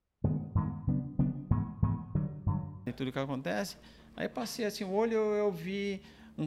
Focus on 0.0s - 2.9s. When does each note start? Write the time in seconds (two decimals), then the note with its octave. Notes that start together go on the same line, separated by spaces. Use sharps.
0.24 G2 D#3 G#3 B3
0.55 G2 D#3 G#3 B3
0.87 C#3 F#3 B3 D4
1.19 C#3 F#3 B3 D4
1.51 G#2 E3 G#3 B3
1.82 G#2 E3 G#3 B3
2.15 G2 D3 F#3
2.46 G2 D3 F#3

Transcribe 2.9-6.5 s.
em tudo que acontece, aí passei assim o olho, eu vi um